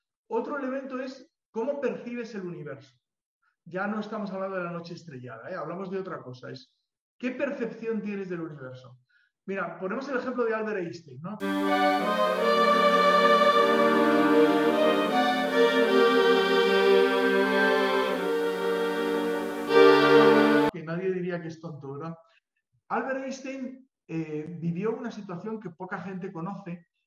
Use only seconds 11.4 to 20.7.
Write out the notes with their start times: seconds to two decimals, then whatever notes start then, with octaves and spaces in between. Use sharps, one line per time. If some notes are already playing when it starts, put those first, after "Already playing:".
Already playing: G3 D4
11.66 D5 F#5
12.04 F#3 A3 C4 C5 D#5
12.43 A#4 D5
13.57 D#3 G3 A#3 D4
14.34 A#4 D5
14.72 C5 D#5
15.11 F#3 A3 C4 D5 F#5
15.49 A#4 D5
15.88 G4 A#4
16.65 G3 C4
17.41 A4 C5
18.17 F#3 A#3 D4 G4 A#4
19.70 D3 A3 D4 G4 A#4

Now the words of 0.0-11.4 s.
Otro elemento es cómo percibes el universo. Ya no estamos hablando de la noche estrellada, ¿eh? hablamos de otra cosa. Es qué percepción tienes del universo. Mira, ponemos el ejemplo de Albert Einstein, ¿no?